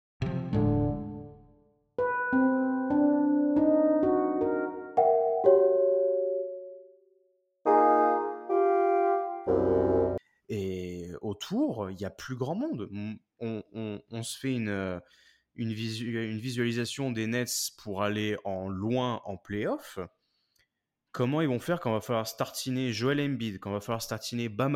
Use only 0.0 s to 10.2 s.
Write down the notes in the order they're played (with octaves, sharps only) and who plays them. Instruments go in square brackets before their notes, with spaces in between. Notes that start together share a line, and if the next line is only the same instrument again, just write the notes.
[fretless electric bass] C3 F3
[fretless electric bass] E1 A2 G#3 [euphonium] D3
[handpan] B4
C4
D4
D#4
F#4
A#4
[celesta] A#4 E5 F#5 G5
F#4 G4 C#5
[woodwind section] A#3 D#4 F4 G#4
F4 G4
C2 F#2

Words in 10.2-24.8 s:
Et autour, il y a plus grand monde. On, on, on se fait une, une, une, visualisation des Nets pour aller en loin en playoff. Comment ils vont faire quand va falloir startiner Joel Embiid, quand va falloir startiner Bam